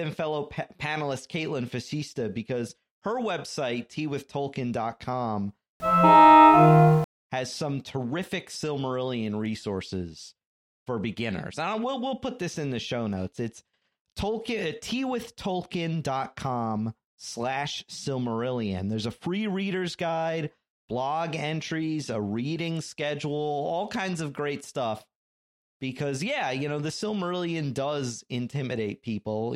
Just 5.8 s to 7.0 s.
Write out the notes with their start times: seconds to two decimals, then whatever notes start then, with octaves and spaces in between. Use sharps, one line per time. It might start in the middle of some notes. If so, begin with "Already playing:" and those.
5.84 F3 E5
6.03 D#4 G#4
6.53 D#3 F4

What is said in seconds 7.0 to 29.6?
has some terrific Silmarillion resources for beginners. And we'll we'll put this in the show notes. It's Tolkien teawithtolkien.com slash Silmarillion. There's a free reader's guide, blog entries, a reading schedule, all kinds of great stuff. Because yeah, you know, the Silmarillion does intimidate people.